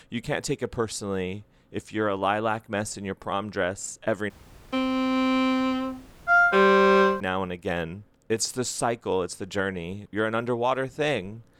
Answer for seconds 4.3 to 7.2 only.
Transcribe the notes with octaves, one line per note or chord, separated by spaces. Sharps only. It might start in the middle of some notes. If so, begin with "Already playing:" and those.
C4
F5
G3 C5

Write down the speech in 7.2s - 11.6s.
now and again. It's the cycle, it's the journey. You're an underwater thing.